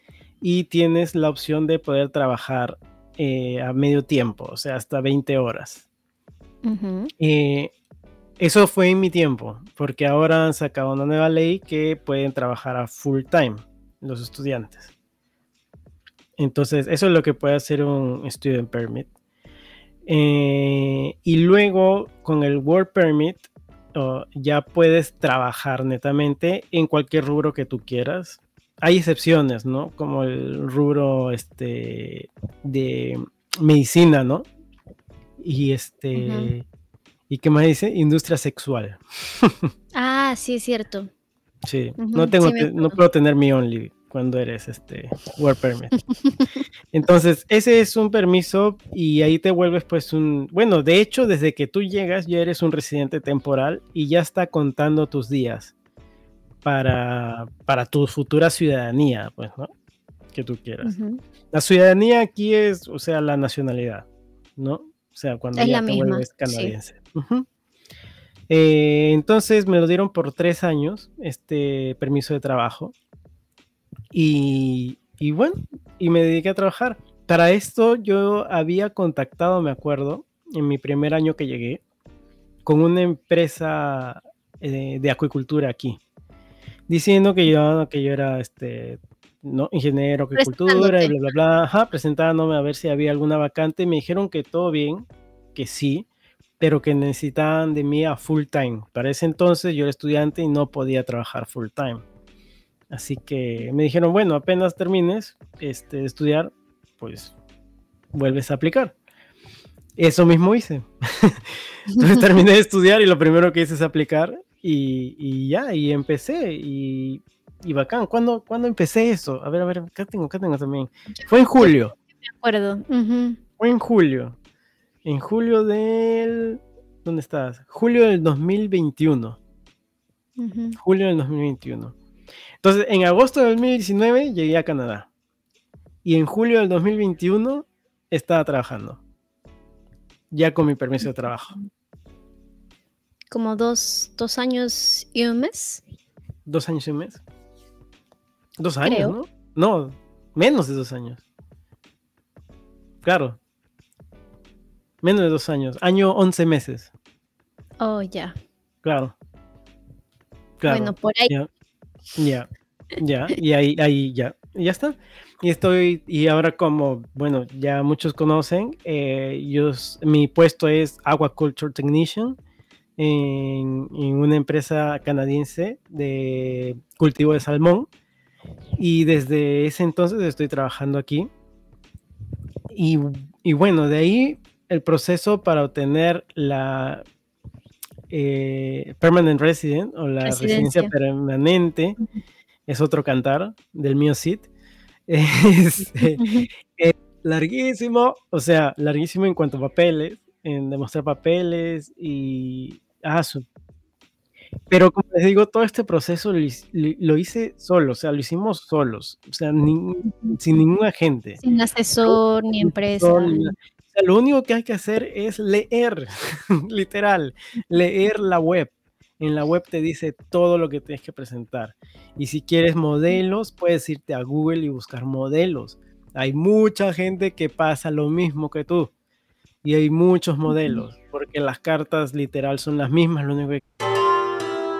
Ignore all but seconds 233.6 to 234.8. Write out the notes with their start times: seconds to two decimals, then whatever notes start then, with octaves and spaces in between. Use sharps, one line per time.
233.80 A#2 G3 A4
233.95 F4
234.40 E4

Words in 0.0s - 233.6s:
y tienes la opción de poder trabajar eh, a medio tiempo, o sea, hasta 20 horas. Eso fue en mi tiempo, porque ahora han sacado una nueva ley que pueden trabajar a full time los estudiantes. Entonces, eso es lo que puede hacer un student permit. Eh, y luego, con el work permit, oh, ya puedes trabajar netamente en cualquier rubro que tú quieras hay excepciones, ¿no? Como el rubro este, de medicina, ¿no? Y este. ¿Y qué más dice? Industria sexual. ah, sí, es cierto. Sí, no, tengo no puedo tener mi Only cuando eres este Work Permit. Entonces, ese es un permiso y ahí te vuelves pues un, bueno, de hecho, desde que tú llegas ya eres un residente temporal y ya está contando tus días para, para tu futura ciudadanía, pues, ¿no? Que tú quieras. La ciudadanía aquí es, o sea, la nacionalidad, ¿no? O sea, cuando ya te vuelves canadiense. Eh, entonces me lo dieron por tres años, este permiso de trabajo. Y, bueno, y me dediqué a trabajar. Para esto yo había contactado, me acuerdo, en mi primer año que llegué, con una empresa eh, de acuicultura aquí, diciendo que yo, que yo era este, ¿no? ingeniero acuicultura y bla, bla, bla, Ajá, presentándome a ver si había alguna vacante. Me dijeron que todo bien, que sí, pero que necesitaban de mí a full time. Para ese entonces yo era estudiante y no podía trabajar full time. Así que me dijeron, bueno, apenas termines este, de estudiar, pues vuelves a aplicar. Eso mismo hice. Entonces terminé de estudiar y lo primero que hice es aplicar y, ya, y empecé. Y, y bacán, ¿Cuándo, ¿cuándo, empecé eso? A ver, a ver, acá tengo, acá tengo también. Fue en julio. Me acuerdo. Fue en julio. En julio del... ¿Dónde estás? Julio del 2021. Julio del 2021. Entonces, en agosto del 2019 llegué a Canadá. Y en julio del 2021 estaba trabajando. Ya con mi permiso de trabajo. Como dos, años y un mes. Dos años y un mes. Dos años, ¿no? No, menos de dos años. Claro. Menos de dos años. Año once meses. Oh, ya. Claro. Bueno, por ahí. Ya, ya, y ahí, ahí ya, ya está. Y estoy, y ahora como, bueno, ya muchos conocen, eh, yo, mi puesto es Aquaculture Technician en, una empresa canadiense de cultivo de salmón. Y desde ese entonces estoy trabajando aquí. Y, y bueno, de ahí el proceso para obtener la eh, permanent Resident o la residencia, permanente es otro cantar del mío sit. Eh, es, larguísimo, o sea, larguísimo en cuanto a papeles, en demostrar papeles y... Ah, pero como les digo, todo este proceso lo, hice solo, o sea, lo hicimos solos, o sea, sin ningún agente. Sin asesor ni empresa lo único que hay que hacer es leer, literal, leer la web. En la web te dice todo lo que tienes que presentar. Y si quieres modelos, puedes irte a Google y buscar modelos. Hay mucha gente que pasa lo mismo que tú. Y hay muchos modelos, porque las cartas literal son las mismas, lo único que hay